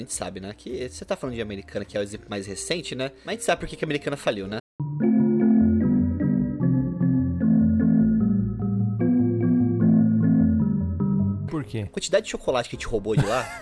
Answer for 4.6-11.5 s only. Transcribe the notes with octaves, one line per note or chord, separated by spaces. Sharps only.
D3
A3 C4 F4
D3
A3 C4 F4
F2
D3 G3 B3 D4
F2
D3 G3 B3 D4
C2
C3 F3 C4
C2
C3 F3 C4
F2
E3 A3 C4
F2
E3 A3 C4
A1
A2 G3
A1
A2 G3
A2
F3 B3 F4
A2
F3 B3 F4
A2
E3 A3 C4
A2
E3 A3 C4
F2
D3 G3
F2
D3 G3
G2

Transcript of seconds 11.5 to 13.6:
Por quê? A quantidade de chocolate que a gente roubou de lá,